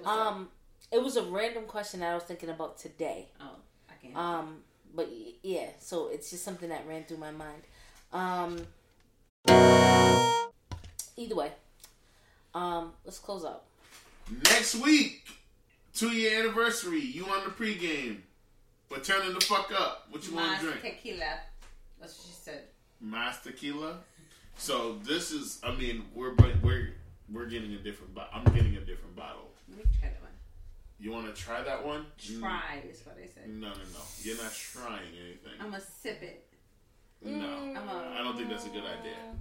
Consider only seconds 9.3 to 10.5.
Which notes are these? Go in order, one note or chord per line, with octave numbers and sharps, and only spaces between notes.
F#2 B2 F#4 A#4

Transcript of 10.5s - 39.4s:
either way, Um, let's close out. Next week, two year anniversary. You on the pregame, but turning the fuck up. What you want to drink? tequila. That's what she said. Mas tequila. So this is. I mean, we're we're we're getting a different. Bo- I'm getting a different bottle. Let me try that one. You want to try that one? Try is what I said. No, no, no. You're not trying anything. I'm gonna sip it. No, I'm a- I don't think that's a good idea